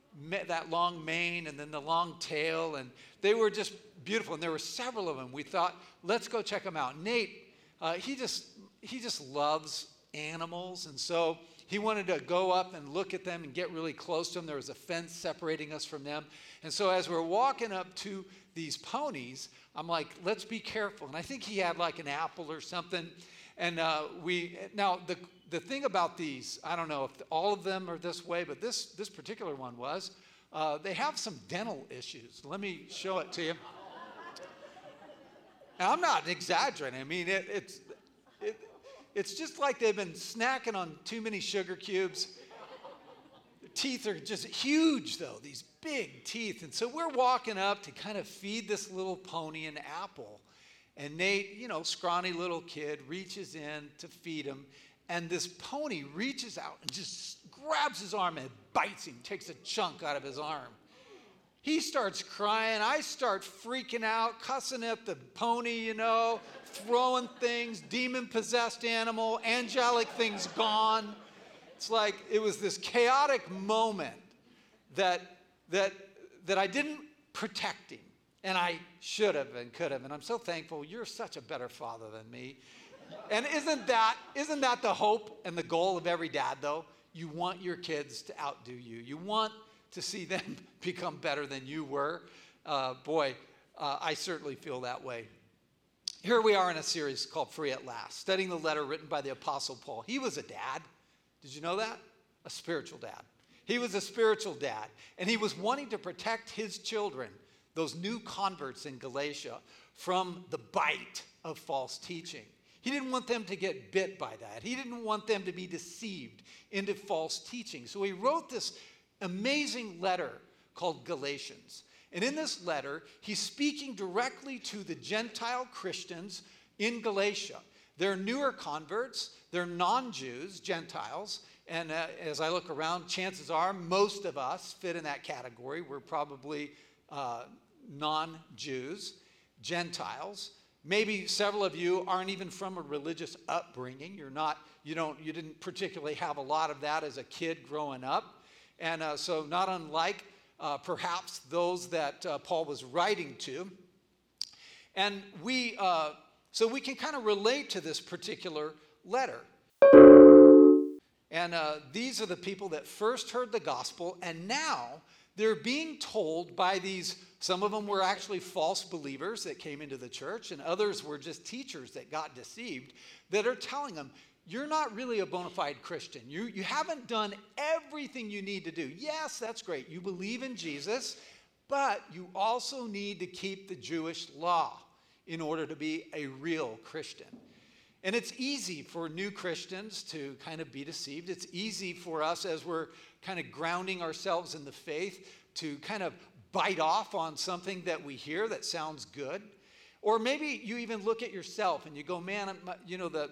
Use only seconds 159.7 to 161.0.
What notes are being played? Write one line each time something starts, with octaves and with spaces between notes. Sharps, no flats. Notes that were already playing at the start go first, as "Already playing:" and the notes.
C#5
D4 F#4 A4 C5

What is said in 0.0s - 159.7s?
that long mane and then the long tail. And they were just beautiful. And there were several of them. We thought, let's go check them out. Nate, uh, he just he just loves animals, and so he wanted to go up and look at them and get really close to them. There was a fence separating us from them. And so as we're walking up to these ponies, I'm like, let's be careful. And I think he had like an apple or something. And uh, we, now the, the thing about these, I don't know if all of them are this way, but this, this particular one was, uh, they have some dental issues. Let me show it to you. I'm not exaggerating. I mean, it, it's, it, it's just like they've been snacking on too many sugar cubes. Their teeth are just huge, though, these big teeth. And so we're walking up to kind of feed this little pony an apple. And Nate, you know, scrawny little kid, reaches in to feed him. And this pony reaches out and just grabs his arm and bites him, takes a chunk out of his arm. He starts crying. I start freaking out, cussing at the pony, you know, throwing things, demon possessed animal, angelic things gone. It's like it was this chaotic moment that, that, that I didn't protect him. And I should have and could have. And I'm so thankful you're such a better father than me. And isn't that, isn't that the hope and the goal of every dad, though? You want your kids to outdo you. You want to see them become better than you were. Uh, boy, uh, I certainly feel that way. Here we are in a series called Free at Last, studying the letter written by the Apostle Paul. He was a dad. Did you know that? A spiritual dad. He was a spiritual dad, and he was wanting to protect his children, those new converts in Galatia, from the bite of false teaching. He didn't want them to get bit by that. He didn't want them to be deceived into false teaching. So he wrote this amazing letter called Galatians. And in this letter, he's speaking directly to the Gentile Christians in Galatia. They're newer converts, they're non Jews, Gentiles. And uh, as I look around, chances are most of us fit in that category. We're probably uh, non Jews, Gentiles. Maybe several of you aren't even from a religious upbringing. You're not, you don't, you didn't particularly have a lot of that as a kid growing up. And uh, so, not unlike uh, perhaps those that uh, Paul was writing to. And we, uh, so we can kind of relate to this particular letter.